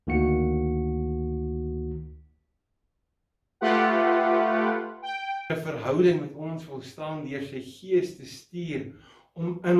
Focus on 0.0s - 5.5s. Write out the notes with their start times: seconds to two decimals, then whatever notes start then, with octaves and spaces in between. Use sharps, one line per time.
0.07 D2 D#3 A#3 F#4 C#7
3.61 A3 F4 G4 B4 F#5
5.02 G5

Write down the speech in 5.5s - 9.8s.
'n verhouding met ons wil staan deur sy gees te stuur om in